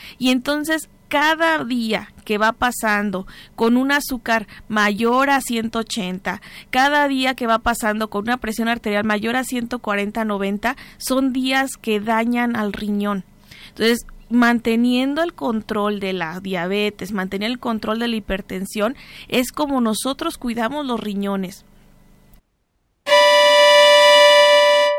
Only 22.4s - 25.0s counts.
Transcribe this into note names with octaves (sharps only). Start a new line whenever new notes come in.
D5 B5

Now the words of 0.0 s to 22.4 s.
y entonces cada día que va pasando con un azúcar mayor a 180, cada día que va pasando con una presión arterial mayor a 140-90, son días que dañan al riñón. Entonces, manteniendo el control de la diabetes, manteniendo el control de la hipertensión, es como nosotros cuidamos los riñones.